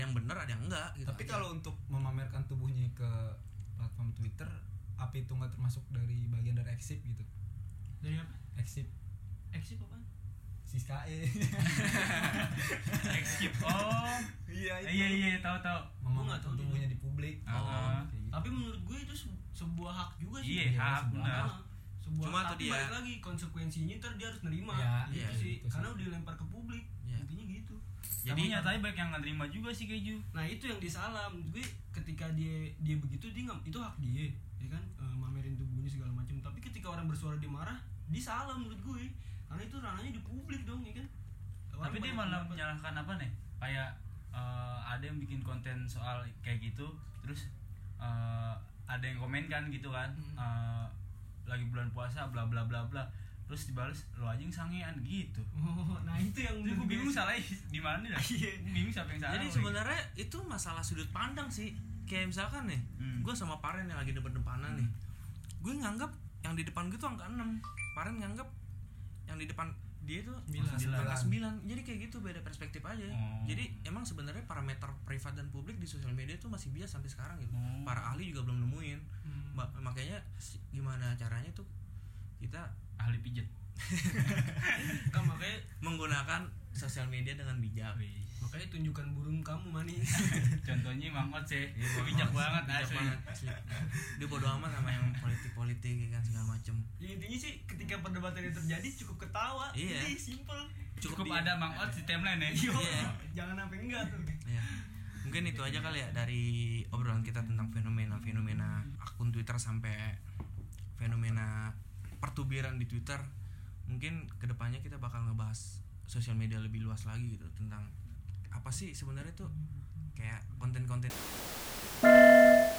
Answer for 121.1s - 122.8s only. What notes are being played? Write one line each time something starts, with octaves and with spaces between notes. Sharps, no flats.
B3 D#5 E5 F6 A6 C7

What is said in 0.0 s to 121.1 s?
yang bener ada yang enggak gitu tapi kalau untuk memamerkan tubuhnya ke platform Twitter apa itu nggak termasuk dari bagian dari exit gitu? Dari apa? Exit exit apa? Siskae skip oh. Iya Eh, iya iya tahu tahu. Memamerkan tahu tubuhnya di publik. Kayak gitu. tapi menurut gue itu se- sebuah hak juga sih. Iya, Iya, hak, sebuah benar. Sebuah Cuma tapi dia- balik lagi konsekuensinya ntar dia harus nerima. Ya, gitu iya, sih. gitu sih. karena udah dilempar ke publik. Iya. intinya gitu. Jadi nyatanya banyak yang nggak terima juga sih keju. Nah itu yang disalah menurut gue ketika dia dia begitu dia nggak itu hak dia. Ya kan? Eh, mamerin tubuhnya segala macam. Tapi ketika orang bersuara dia marah dia salah menurut gue. Karena itu ranahnya di publik dong ya kan? Orang tapi dia malah menyalahkan apa nih? Kayak eh, ada yang bikin konten soal kayak gitu terus eh, ada yang komen kan gitu kan? Hmm. Lagi bulan puasa bla bla bla bla. Terus dibales lo aja yang sangean gitu. Oh nah itu yang Jadi gue bingung salah di mana dah Iya. bingung siapa yang salah jadi lagi. sebenarnya itu masalah sudut pandang sih. Kayak misalkan nih Hmm. gue sama Paren yang lagi depan-depanan nih. Gue nganggap yang di depan gue tuh angka 6 Paren nganggap yang di depan dia tuh Sembilan. angka 9 jadi kayak gitu beda perspektif aja Oh. jadi emang sebenarnya parameter privat dan publik di sosial media tuh masih bias sampai sekarang gitu Oh. para ahli juga belum nemuin Hmm. Ma- makanya gimana caranya tuh kita ahli pijet kan makanya menggunakan sosial media dengan bijak makanya tunjukkan burung kamu manis. Contohnya Mang Ot sih. Iya, bijak Bang. banget Bijak asli. banget, asli. dia bodo amat sama yang politik-politik ya kan segala macem. Ya, intinya sih ketika perdebatan itu terjadi cukup ketawa. Iya. Jadi simple cukup di- ada Mang Ot di timeline ya. Yo, Iya. jangan sampai enggak tuh. Ya mungkin itu aja kali ya dari obrolan kita tentang fenomena-fenomena akun Twitter sampai fenomena pertubiran di Twitter. Mungkin ke depannya kita bakal ngebahas sosial media lebih luas lagi gitu tentang apa sih sebenarnya tuh kayak konten-konten